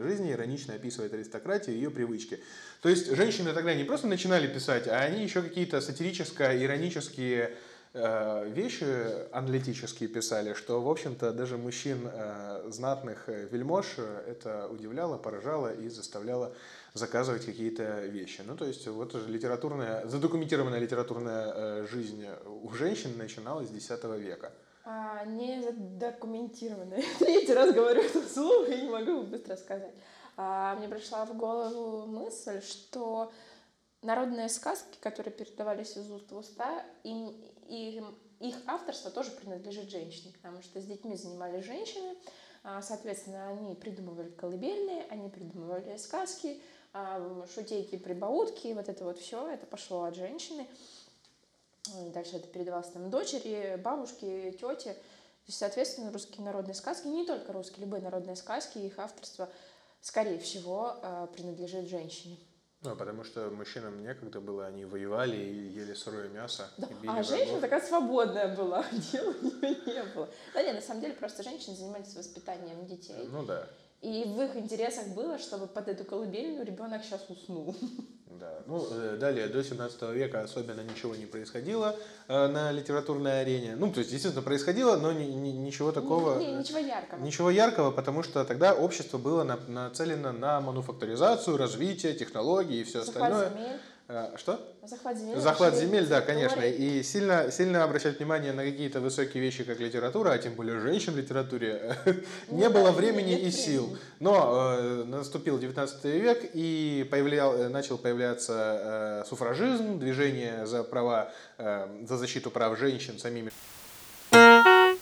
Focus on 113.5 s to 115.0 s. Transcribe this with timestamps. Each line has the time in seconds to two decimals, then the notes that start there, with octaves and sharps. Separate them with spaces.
114.33 A#3 A#4
114.65 F#4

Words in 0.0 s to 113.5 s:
жизни, иронично описывает аристократию и ее привычки. То есть женщины тогда не просто начинали писать, а они еще какие-то сатирическо-иронические вещи аналитические писали, что, в общем-то, даже мужчин э, знатных э, вельмож э, это удивляло, поражало и заставляло заказывать какие-то вещи. Ну, то есть, вот уже литературная, задокументированная литературная э, жизнь у женщин начиналась с X века. А, не задокументированная. Третий раз говорю это слово и не могу быстро сказать. А, мне пришла в голову мысль, что народные сказки, которые передавались из уст в уста, им, им- их авторство тоже принадлежит женщине, потому что с детьми занимались женщины, а, соответственно, они придумывали колыбельные, они придумывали сказки, а, шутейки, прибаутки, вот это вот все, это пошло от женщины. Дальше это передавалось там дочери, бабушке, тете. То соответственно, русские народные сказки, не только русские, любые народные сказки, их авторство, скорее всего, э, принадлежит женщине. Ну, потому что мужчинам некогда было, они воевали и ели сырое мясо. Да, и били А врагов. женщина такая свободная была, дела у нее не было. Да нет, на самом деле просто женщины занимались воспитанием детей. Ну да. И в их интересах было, чтобы под эту колыбельную ребенок сейчас уснул. Да. Ну, э, далее, до 17 века особенно ничего не происходило э, на литературной арене. Ну, то есть, естественно, происходило, но ни- ни- ничего такого... Не, ничего яркого. Ничего яркого, потому что тогда общество было на- нацелено на мануфактуризацию, развитие, технологии и все Захват остальное. земель. Э, Что? Захват земель. Захват земель, да, конечно. И сильно, сильно обращать внимание на какие-то высокие вещи, как литература, а тем более женщин в литературе, не Ну было времени и сил. Но э, наступил 19 век и появлял, э, начал появляться э, суфражизм, движение за права, э, за защиту прав женщин самими